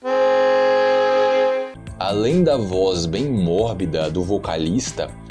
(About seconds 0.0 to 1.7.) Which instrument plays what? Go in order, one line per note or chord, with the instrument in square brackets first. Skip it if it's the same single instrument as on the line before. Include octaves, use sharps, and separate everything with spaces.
[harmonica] C4 G#4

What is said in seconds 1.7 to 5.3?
Além da voz bem mórbida do vocalista,